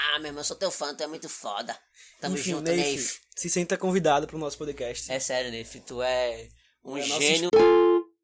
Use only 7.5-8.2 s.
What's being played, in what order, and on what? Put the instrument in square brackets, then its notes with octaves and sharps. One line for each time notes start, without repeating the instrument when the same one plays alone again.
[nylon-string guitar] A4
G#5
F4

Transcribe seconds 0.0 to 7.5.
meu irmão, eu sou teu fã, tu é muito foda. Tamo Enfim, junto, Neif, Neif. se sinta convidado pro nosso podcast. É sério, Neif, tu é um É gênio.